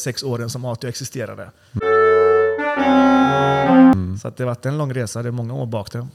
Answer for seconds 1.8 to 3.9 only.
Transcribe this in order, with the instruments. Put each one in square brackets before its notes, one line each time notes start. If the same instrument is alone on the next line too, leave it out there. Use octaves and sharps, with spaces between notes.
[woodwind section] F#2 A4
D4
[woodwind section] D#2 F#3 C#4 [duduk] C4
[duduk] C#3
[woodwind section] F3 [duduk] C4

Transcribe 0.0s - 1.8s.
sex åren som ATO existerade.